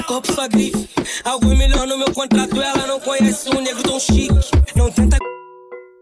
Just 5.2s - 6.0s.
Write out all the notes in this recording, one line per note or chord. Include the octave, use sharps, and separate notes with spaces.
F#4 B4 B5
F#4 B4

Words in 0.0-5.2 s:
corpo sua grife. Algo melhor no meu contrato, ela não conhece um negro tão chique. Não tenta